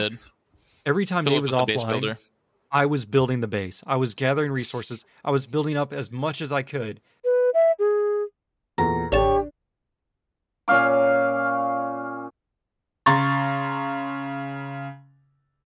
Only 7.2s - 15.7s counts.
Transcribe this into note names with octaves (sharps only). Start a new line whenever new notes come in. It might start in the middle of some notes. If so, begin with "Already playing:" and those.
B4
E5
G#4
E2 A#2 A4 A#5
A1 D3 D4 G4 C#5 A5
A#2 C#4 F5 D6
C#3 A#5 C6 C#6 A6